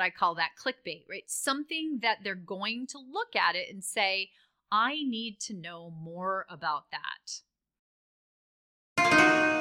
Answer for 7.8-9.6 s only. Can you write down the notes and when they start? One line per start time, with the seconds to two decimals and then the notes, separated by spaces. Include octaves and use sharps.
8.98 F4
9.04 A#3
9.11 D#4
9.18 F#4